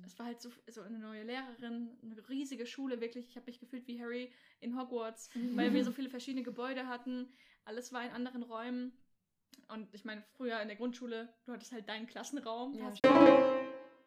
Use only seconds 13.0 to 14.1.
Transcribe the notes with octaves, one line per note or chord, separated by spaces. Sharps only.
C4
C#4
E4
C#4
C4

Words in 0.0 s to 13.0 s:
es war halt so, so eine neue Lehrerin, eine riesige Schule, wirklich. Ich habe mich gefühlt wie Harry in Hogwarts, weil wir so viele verschiedene Gebäude hatten. Alles war in anderen Räumen. Und ich meine, früher in der Grundschule, du hattest halt deinen Klassenraum, da Ja, hast